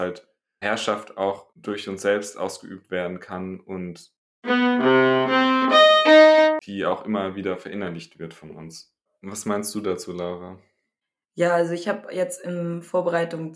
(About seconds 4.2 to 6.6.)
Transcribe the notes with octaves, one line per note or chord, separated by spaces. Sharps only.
B3
C3
C4
D#5
D#4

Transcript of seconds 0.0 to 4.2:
halt Herrschaft auch durch uns selbst ausgeübt werden kann und